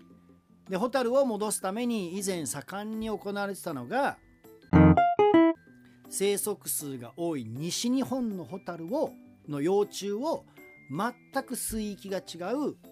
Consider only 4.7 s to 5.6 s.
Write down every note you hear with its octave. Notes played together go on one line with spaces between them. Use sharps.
F2 D#3
F5
G#4
E4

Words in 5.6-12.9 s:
生息数が多い西日本のホタルをの幼虫を全く水域が違う